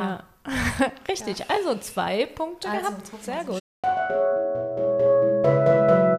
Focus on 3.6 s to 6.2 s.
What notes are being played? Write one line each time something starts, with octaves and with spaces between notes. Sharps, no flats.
F#5
E5
E3 G#4 C#5
B3 E4
B2 B4 E5
G#3 E4 G#4 C#5
B2 G#4 C#5
G#3 E4
C#3 B4 E5
E3 G#3 B4 E5
F#3 B4 E5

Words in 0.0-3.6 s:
Ja. Richtig, also zwei Punkte Also, gehabt. Sehr gut.